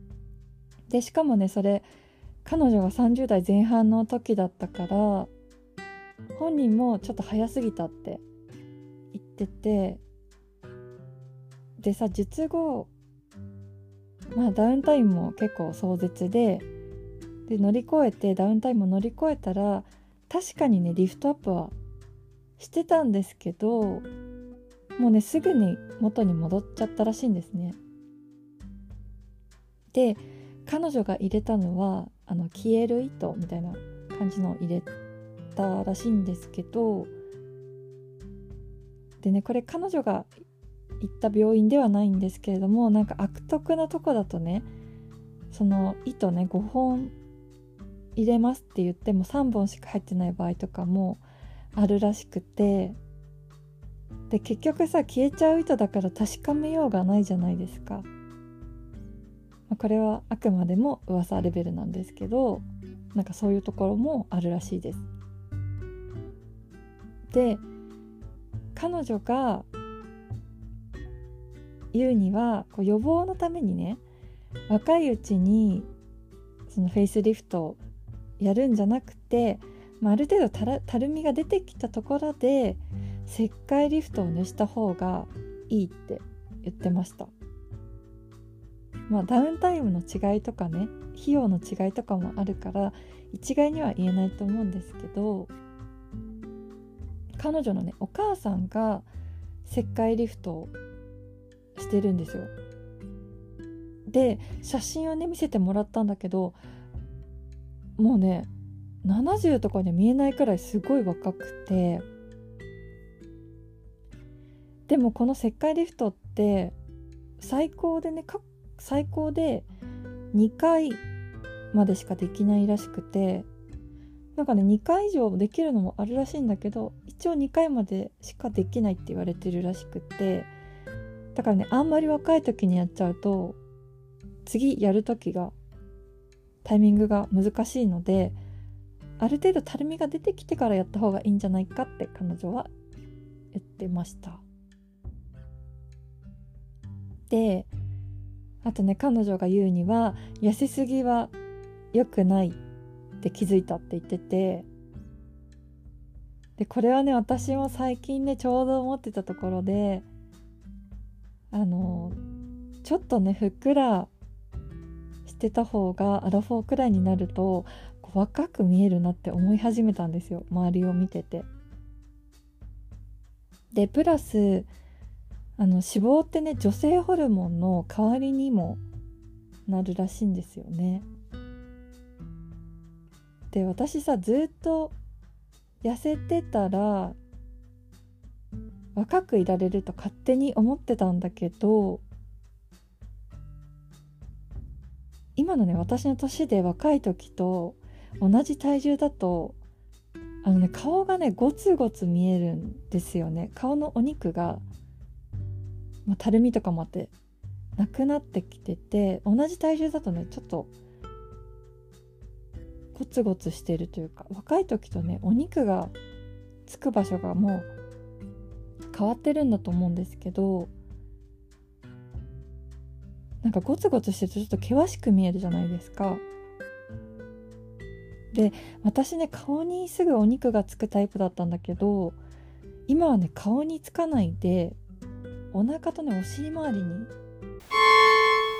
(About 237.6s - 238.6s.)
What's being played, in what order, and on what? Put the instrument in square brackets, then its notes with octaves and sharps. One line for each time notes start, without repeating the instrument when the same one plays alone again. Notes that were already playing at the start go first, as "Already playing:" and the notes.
[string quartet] A4 C6 C#6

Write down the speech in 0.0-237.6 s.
でしかもねそれ 彼女が30代前半の時だったから 本人もちょっと早すぎたって言っててでさ術後まあダウンタイムも結構壮絶でで乗り越えてダウンタイムを乗り越えたら確かにねリフトアップはしてたんですけどもうねすぐに元に戻っちゃったらしいんですね。で彼女が入れたのはあの消える糸みたいな感じの入れたらしいんですけどでねこれ彼女が行った病院ではないんですけれどもなんか悪徳なとこだとね その糸ね5本 入れますって言っても3本しか入ってない場合とかも あるらしくてで結局さ消えちゃう糸だから確かめようがないじゃないですか。まあ、これはあくまでも噂レベルなんですけどなんかそういうところもあるらしいです。で彼女が言うにはこう予防のためにね若いうちにそのフェイスリフトをやるんじゃなくて、まあ、ある程度たたるみが出てきたところで石灰リフトを塗した方がいいって言ってました。まあダウンタイムの違いとかね費用の違いとかもあるから一概には言えないと思うんですけど彼女のねお母さんが石灰リフトをしてるんですよ。で写真をね見せてもらったんだけどもうね 70とかには見えないくらいすごい若くて でもこの石灰リフトって最高でね最高で 2回 までしかできないらしくて なんかね2回以上できるのもあるらしいんだけど一応2回までしかできないって言われてるらしくて だからねあんまり若い時にやっちゃうと次やる時がタイミングが難しいのである程度たるみが出てきてからやった方がいいんじゃないかって彼女は言ってました。であとね彼女が言うには痩せすぎは良くないって気づいたって言っててでこれはね私も最近ねちょうど思ってたところであのちょっとねふっくらしてた方がアラフォーくらいになると若く見えるなって思い始めたんですよ周りを見てて。でプラスあの脂肪ってね女性ホルモンの代わりにもなるらしいんですよね。で私さずっと痩せてたら若くいられると勝手に思ってたんだけど今のね私の年で若い時と同じ体重だとあのね顔がねゴツゴツ見えるんですよね顔のお肉が、まあ、たるみとかもあってなくなってきてて同じ体重だとねちょっとゴツゴツしてるというか若い時とねお肉がつく場所がもう変わってるんだと思うんですけどなんかゴツゴツしてるとちょっと険しく見えるじゃないですか。で私ね顔にすぐお肉がつくタイプだったんだけど今はね顔につかないでお腹とねお尻周りに